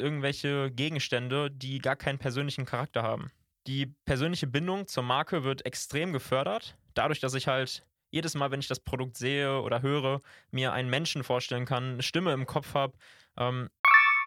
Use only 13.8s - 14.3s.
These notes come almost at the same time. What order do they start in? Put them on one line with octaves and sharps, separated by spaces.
C#6 D6 E6 A6